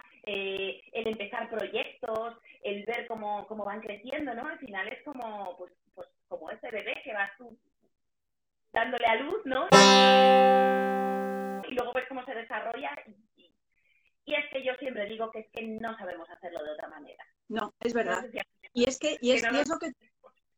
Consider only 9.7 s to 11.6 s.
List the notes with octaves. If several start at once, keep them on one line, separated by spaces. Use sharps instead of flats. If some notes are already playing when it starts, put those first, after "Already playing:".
G3 C4